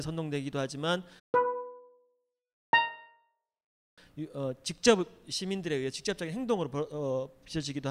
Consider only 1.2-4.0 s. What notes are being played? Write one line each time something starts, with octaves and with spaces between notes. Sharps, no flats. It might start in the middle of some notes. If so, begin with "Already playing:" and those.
B4
A#5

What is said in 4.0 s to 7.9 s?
유- 어, 직접 시민들에 의해 직접적인 행동으로 벌- 어, 빚어지기도